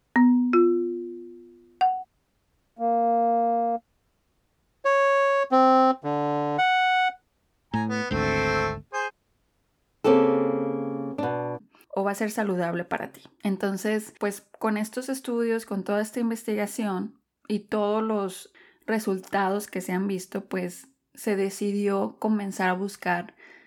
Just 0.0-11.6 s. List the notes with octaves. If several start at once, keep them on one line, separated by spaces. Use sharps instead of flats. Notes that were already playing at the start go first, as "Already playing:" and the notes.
B3
F4
F#5
A#3
C#5
C4
D3
F#5
A2 G#5 A#5
B3
G#1 D2 A3 C4 A4
G#4 C5
C#3 A#3 C4 G4 A4
B2 D4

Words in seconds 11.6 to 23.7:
O va a ser saludable para ti. Entonces, pues con estos estudios, con toda esta investigación y todos los resultados que se han visto, pues se decidió comenzar a buscar